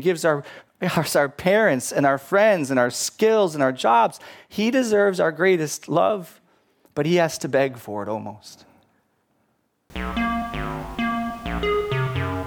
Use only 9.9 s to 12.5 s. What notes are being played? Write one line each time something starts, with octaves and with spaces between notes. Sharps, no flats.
B1
A#3
G#1
A#3
A#1
G#4
C3
F#2